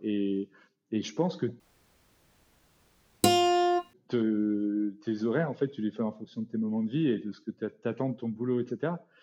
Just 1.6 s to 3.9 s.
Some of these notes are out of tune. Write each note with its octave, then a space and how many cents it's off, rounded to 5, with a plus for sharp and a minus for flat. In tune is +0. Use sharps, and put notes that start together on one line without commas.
F4 +15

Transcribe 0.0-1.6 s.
Et, et je pense que